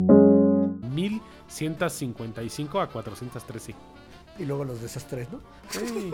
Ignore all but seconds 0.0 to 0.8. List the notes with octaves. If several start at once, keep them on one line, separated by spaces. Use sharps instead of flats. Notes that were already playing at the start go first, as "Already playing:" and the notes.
Already playing: F#2 F#3
G#3 C#4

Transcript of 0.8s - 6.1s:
1.155 a 413. Y luego los desastres, ¿no?